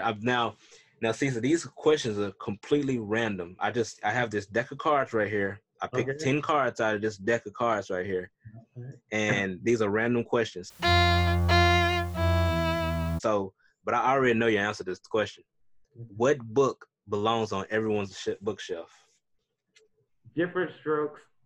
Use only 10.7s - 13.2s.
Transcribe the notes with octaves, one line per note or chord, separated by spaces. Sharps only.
F2 F4
F4
F2 E4
E2
E2